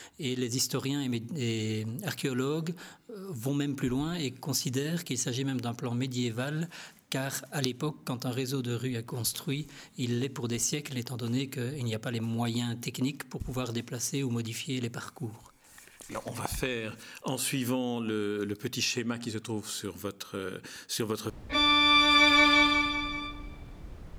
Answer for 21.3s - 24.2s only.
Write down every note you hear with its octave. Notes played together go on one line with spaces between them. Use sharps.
D4 D6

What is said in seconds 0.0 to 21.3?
Et les historiens et, archéologues euh, vont même plus loin et considèrent qu'il s'agit même d'un plan médiéval car à l'époque, quand un réseau de rues est construit, il l'est pour des siècles, étant donné qu'il n'y a pas les moyens techniques pour pouvoir déplacer ou modifier les parcours on va faire, en suivant le, petit schéma qui se trouve sur votre, sur votre